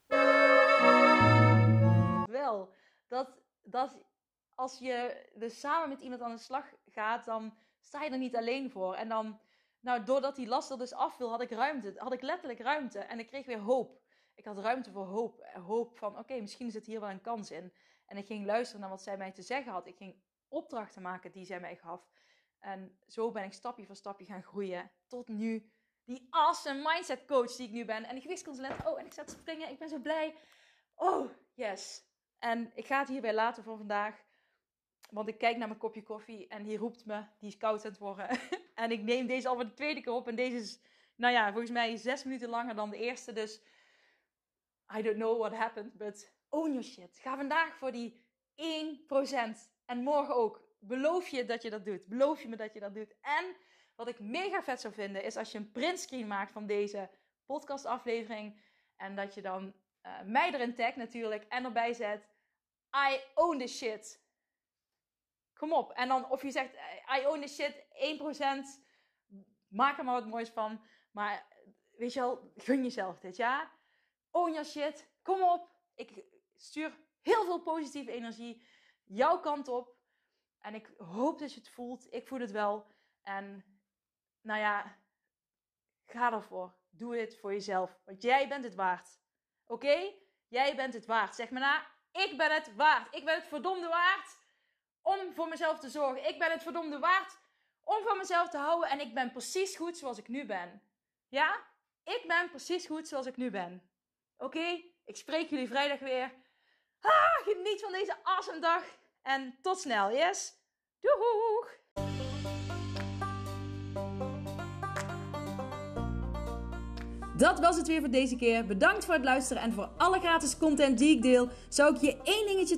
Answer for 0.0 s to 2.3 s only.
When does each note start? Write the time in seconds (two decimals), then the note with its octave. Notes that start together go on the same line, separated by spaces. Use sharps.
0.12 C#4 A4 C5 C#5 D#5
0.79 F#3 B3 D#4
1.20 A2
1.80 F3 C#5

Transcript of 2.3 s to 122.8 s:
wel. Dat, dat als je dus samen met iemand aan de slag gaat, dan sta je er niet alleen voor. En dan, nou, doordat die last er dus af wil, had ik ruimte. Had ik letterlijk ruimte. En ik kreeg weer hoop. Ik had ruimte voor hoop. Hoop van, oké, misschien zit hier wel een kans in. En ik ging luisteren naar wat zij mij te zeggen had. Ik ging opdrachten maken die zij mij gaf. En zo ben ik stapje voor stapje gaan groeien. Tot nu die awesome mindset coach die ik nu ben. En de gewichtsconsulent. Oh, en ik zat te springen. Ik ben zo blij. Oh, yes. En ik ga het hierbij laten voor vandaag. Want ik kijk naar mijn kopje koffie en die roept me. Die is koud aan het worden. en ik neem deze al voor de tweede keer op. En deze is, nou ja, volgens mij zes minuten langer dan de eerste. Dus I don't know what happened. But own your shit. Ga vandaag voor die 1%. En morgen ook. Beloof je dat je dat doet. Beloof je me dat je dat doet. En wat ik mega vet zou vinden, is als je een printscreen maakt van deze podcastaflevering. En dat je dan uh, mij erin tagt natuurlijk. En erbij zet, I own this shit. Kom op. En dan of je zegt, I own this shit, 1%. Maak er maar wat moois van. Maar weet je wel, gun jezelf dit, ja? Own your shit. Kom op. Ik stuur heel veel positieve energie jouw kant op. En ik hoop dat je het voelt. Ik voel het wel. En nou ja, ga ervoor. Doe het voor jezelf. Want jij bent het waard. Oké? Jij bent het waard. Zeg maar na, ik ben het waard. Ik ben het verdomde waard om voor mezelf te zorgen. Ik ben het verdomde waard om van mezelf te houden. En ik ben precies goed zoals ik nu ben. Ja? Ik ben precies goed zoals ik nu ben. Oké? Ik spreek jullie vrijdag weer. Ah, geniet van deze awesome dag. En tot snel, yes? Doeg! Dat was het weer voor deze keer. Bedankt voor het luisteren en voor alle gratis content die ik deel. Zou ik je één dingetje